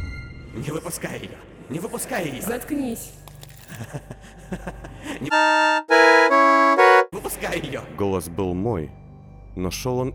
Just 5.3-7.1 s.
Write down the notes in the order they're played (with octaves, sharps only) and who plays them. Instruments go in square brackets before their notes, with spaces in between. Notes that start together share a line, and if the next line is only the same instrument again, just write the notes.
[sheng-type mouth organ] D#4 A5 F6
E4 A#4 B4 G#5
C#4 E4 C#5
F#4 A#4 B4 C#5